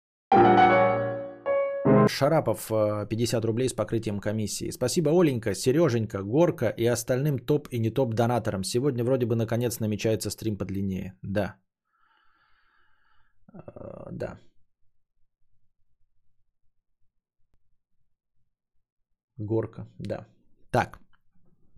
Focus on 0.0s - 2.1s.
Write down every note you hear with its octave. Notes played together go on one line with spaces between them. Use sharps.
A#1 A#2 G3 A#3 G5
F#5
F#5
C#5
C#5
C3 D#3 G#3 C4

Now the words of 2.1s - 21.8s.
Шарапов, э, 50 рублей с покрытием комиссии. Спасибо, Оленька, Сереженька, Горка и остальным топ и не топ донаторам. Сегодня вроде бы наконец намечается стрим подлиннее. Да. Э, Да. Горка, да. Так.